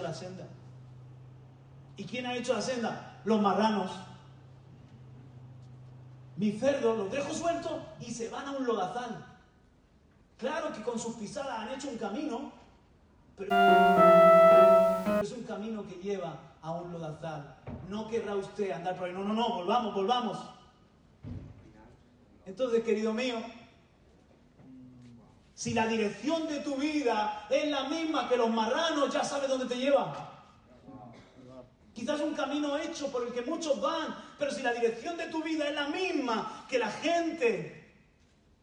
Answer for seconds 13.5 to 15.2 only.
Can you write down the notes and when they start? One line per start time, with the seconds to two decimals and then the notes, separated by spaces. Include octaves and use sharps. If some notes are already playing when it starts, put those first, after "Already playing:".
Already playing: G3 F5
13.68 F#3
13.97 F3 E5
14.51 G3
14.56 F#3
15.06 G#3